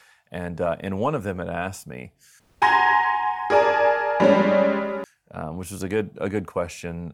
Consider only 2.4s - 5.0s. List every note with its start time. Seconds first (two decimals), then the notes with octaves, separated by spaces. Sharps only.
2.62 F#5 G#5 A#5 C6 G#6 A#6
3.50 G#4 A#4 D5 G#5 A5
4.20 G3 G#3 C#4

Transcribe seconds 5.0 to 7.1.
um, which was a good a good question.